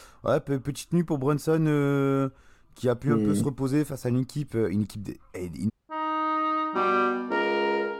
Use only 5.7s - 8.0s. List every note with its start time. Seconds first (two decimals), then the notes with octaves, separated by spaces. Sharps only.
5.90 D#4
6.75 B2 G3
7.31 C#2 A#4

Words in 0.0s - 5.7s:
Ouais, petite nuit pour Brunson, qui a pu un peu se reposer face à une équipe, une équipe, des, une